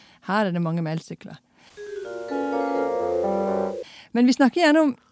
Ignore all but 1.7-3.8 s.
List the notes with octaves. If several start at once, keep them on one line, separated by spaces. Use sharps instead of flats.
G#4
G4
F#4
A#2 F4
C#4 A4 B4
A#3 C#5
C5
B4
F2 A#4 C5
F2
G3
F#2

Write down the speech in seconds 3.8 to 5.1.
Men vi snakker gjerne om,